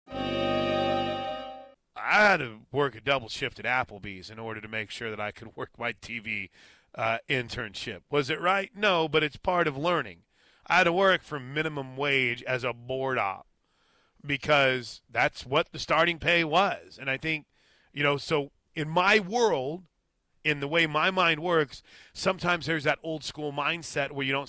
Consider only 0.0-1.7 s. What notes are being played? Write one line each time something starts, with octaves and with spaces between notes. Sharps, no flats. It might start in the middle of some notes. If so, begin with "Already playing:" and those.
G1 C4 C#5 D#5 G5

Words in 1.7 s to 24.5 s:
I had to work a double shift at Applebee's in order to make sure that I could work my TV uh, internship. Was it right? No, but it's part of learning. I had to work for minimum wage as a board op because that's what the starting pay was. And I think, you know, so in my world, in the way my mind works, sometimes there's that old school mindset where you don't